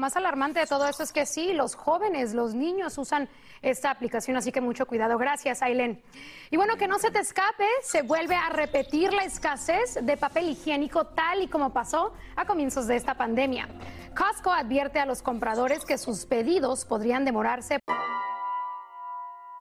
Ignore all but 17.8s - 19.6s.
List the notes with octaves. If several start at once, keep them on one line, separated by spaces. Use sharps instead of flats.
F5 A#5 B5 D6